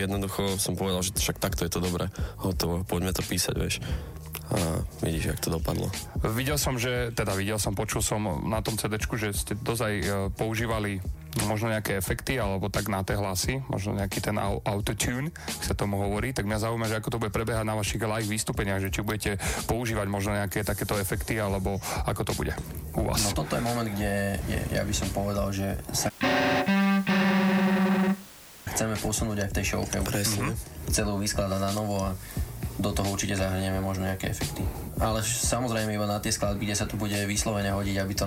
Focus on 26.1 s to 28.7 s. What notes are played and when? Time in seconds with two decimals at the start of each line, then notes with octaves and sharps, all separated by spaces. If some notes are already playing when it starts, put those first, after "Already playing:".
26.23 C4 C#4 F#4 G4 D5
26.68 G3
27.09 F#3 G3